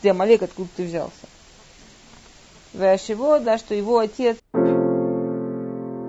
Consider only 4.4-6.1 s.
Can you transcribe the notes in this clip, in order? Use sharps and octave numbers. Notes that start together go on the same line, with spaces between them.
C3 F3 A3 C#4 F4